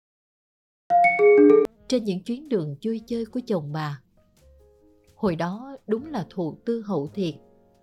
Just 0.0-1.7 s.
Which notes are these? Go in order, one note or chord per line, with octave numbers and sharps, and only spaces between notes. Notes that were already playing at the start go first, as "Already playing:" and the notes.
F5
C#7
G#4
D4
A4